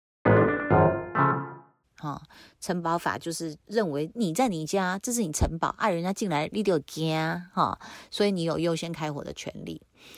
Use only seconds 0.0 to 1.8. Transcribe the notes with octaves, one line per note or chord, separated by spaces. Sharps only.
A1 G#2 G#3 B3 F4
D4
D4
D4
G#1 F#2 F3 F4
C#3 F3 A3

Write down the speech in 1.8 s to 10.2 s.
哈，城堡法就是认为你在你家，这是你城堡，爱人家进来你就惊哈，所以你有优先开火的权利。